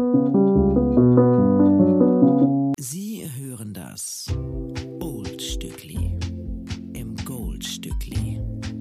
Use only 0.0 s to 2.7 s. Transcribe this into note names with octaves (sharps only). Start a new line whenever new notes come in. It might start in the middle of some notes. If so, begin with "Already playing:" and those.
Already playing: B3
C#3
G3
C#2
B3
B2
B3
G2
D4
F#3
B3
C#3
C#3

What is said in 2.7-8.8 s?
Sie hören das Old Stückli im Goldstückli.